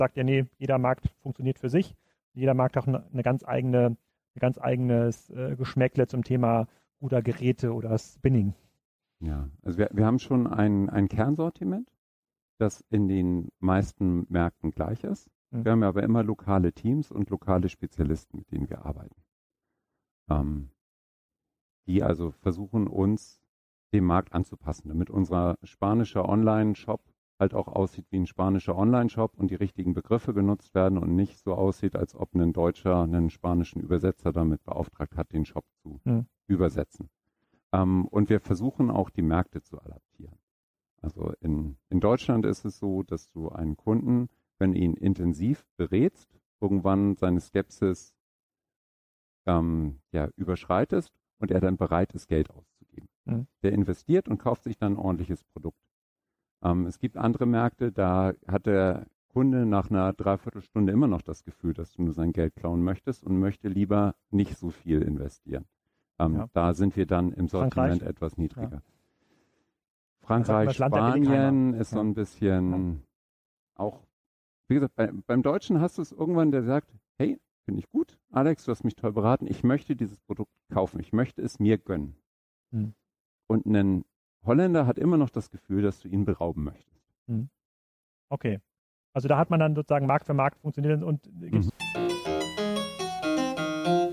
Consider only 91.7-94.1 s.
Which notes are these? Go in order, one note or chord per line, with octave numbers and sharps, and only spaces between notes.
A5
A#1
B4
D#2
B5
G#3
C#5
F#4
D#3
C4
D#3
F3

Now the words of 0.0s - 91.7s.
sagt ihr, nee, jeder Markt funktioniert für sich, jeder Markt hat eine, eine ganz eigene, ein ganz eigenes äh, Geschmäckle zum Thema guter Geräte oder Spinning? Ja, also wir, wir haben schon ein, ein Kernsortiment, das in den meisten Märkten gleich ist. Mhm. Wir haben aber immer lokale Teams und lokale Spezialisten, mit denen wir arbeiten. Ähm, die also versuchen uns dem Markt anzupassen, damit unser spanischer Online-Shop halt auch aussieht wie ein spanischer Online-Shop und die richtigen Begriffe genutzt werden und nicht so aussieht, als ob ein Deutscher einen spanischen Übersetzer damit beauftragt hat, den Shop zu mhm. übersetzen. Ähm, und wir versuchen auch die Märkte zu adaptieren. Also in, in Deutschland ist es so, dass du einen Kunden wenn ihn intensiv berätst, irgendwann seine Skepsis ähm, ja, überschreitest und er dann bereit ist, Geld auszugeben. Mhm. Der investiert und kauft sich dann ein ordentliches Produkt. Ähm, es gibt andere Märkte, da hat der Kunde nach einer Dreiviertelstunde immer noch das Gefühl, dass du nur sein Geld klauen möchtest und möchte lieber nicht so viel investieren. Ähm, ja. Da sind wir dann im Sortiment Frankreich. etwas niedriger. Ja. Frankreich, also Spanien ist so ein bisschen auch wie gesagt, bei, beim Deutschen hast du es irgendwann, der sagt, hey, finde ich gut, Alex, du hast mich toll beraten, ich möchte dieses Produkt kaufen, ich möchte es mir gönnen. Hm. Und ein Holländer hat immer noch das Gefühl, dass du ihn berauben möchtest. Hm. Okay. Also da hat man dann sozusagen Markt für Markt funktioniert und gibt es mhm.